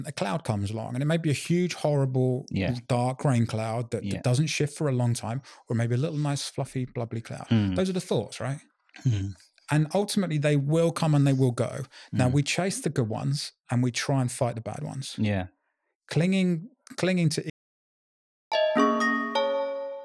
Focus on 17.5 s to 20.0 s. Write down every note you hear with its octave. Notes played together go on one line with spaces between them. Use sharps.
D#5 E5 A5
A#3 C#4 G#4 C#6
D#6 A#6
C#5 A5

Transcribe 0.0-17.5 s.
a cloud comes along, and it may be a huge, horrible, Yeah. dark rain cloud that, Yeah. that doesn't shift for a long time, or maybe a little nice, fluffy, bubbly cloud. Mm. Those are the thoughts, right? Mm. And ultimately, they will come and they will go. Now, Mm. we chase the good ones and we try and fight the bad ones. Yeah. Clinging, clinging to